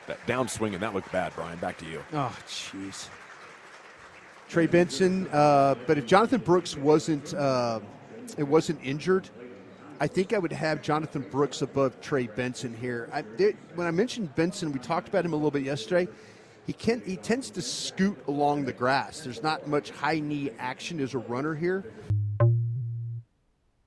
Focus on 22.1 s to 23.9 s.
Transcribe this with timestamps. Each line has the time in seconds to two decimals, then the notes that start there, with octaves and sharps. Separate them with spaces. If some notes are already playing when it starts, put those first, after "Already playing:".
Already playing: G#2
22.40 A#2
22.76 C3
22.81 A#2